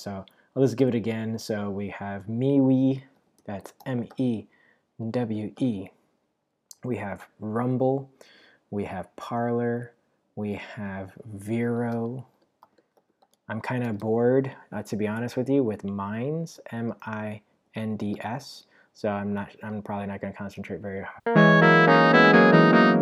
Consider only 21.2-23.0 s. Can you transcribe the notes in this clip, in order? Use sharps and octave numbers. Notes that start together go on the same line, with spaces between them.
A#3
E3 G#3 C#5
F#3 A#3 E4
A#3 C#4 D#4
G#3 B3 E4
G#3
F#3 A#3 G#4
E3 G#3 D#4
F#3 A#3 D#4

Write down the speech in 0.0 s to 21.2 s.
So I'll just give it again. So we have MeWe, that's M E W E. We have Rumble, we have Parler, we have Vero. I'm kind of bored, uh, to be honest with you, with Minds, M I N D S. So I'm not. I'm probably not going to concentrate very